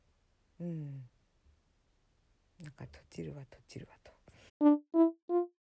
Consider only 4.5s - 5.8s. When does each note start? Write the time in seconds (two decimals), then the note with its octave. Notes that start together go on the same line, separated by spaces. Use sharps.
4.61 D4
4.95 E4
5.30 F4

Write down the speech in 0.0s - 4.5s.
うん。なんか閉じるわ閉じるわと。